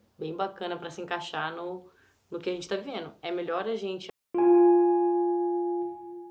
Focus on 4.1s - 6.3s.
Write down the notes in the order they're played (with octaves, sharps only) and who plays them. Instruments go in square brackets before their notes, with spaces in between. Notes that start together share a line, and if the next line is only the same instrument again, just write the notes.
[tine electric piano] F4 G#5